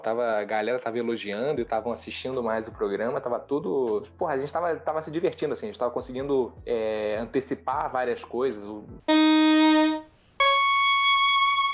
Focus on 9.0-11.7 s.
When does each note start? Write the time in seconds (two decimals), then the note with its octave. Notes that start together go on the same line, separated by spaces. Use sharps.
9.08 D#4
10.40 C#6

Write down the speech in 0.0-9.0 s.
Tava, a galera tava elogiando e estavam assistindo mais o programa. Tava tudo. Porra, a gente tava, tava se divertindo, assim. A gente tava conseguindo é, antecipar várias coisas, o,